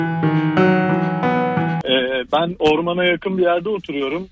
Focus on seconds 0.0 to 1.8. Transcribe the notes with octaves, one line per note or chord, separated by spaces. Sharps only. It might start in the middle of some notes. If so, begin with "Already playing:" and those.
Already playing: E3
D#3
F#3
E3
B3
E3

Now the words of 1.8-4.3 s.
e, ben ormana yakın bir yerde oturuyorum.